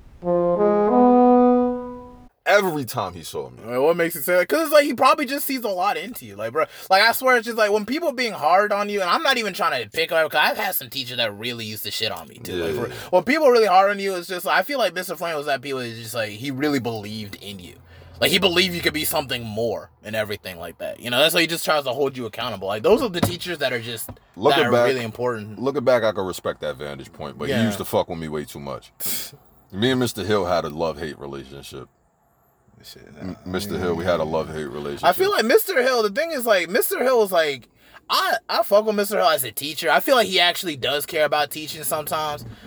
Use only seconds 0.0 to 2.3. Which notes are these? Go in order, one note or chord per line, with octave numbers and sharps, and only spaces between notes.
F3
G#3
B3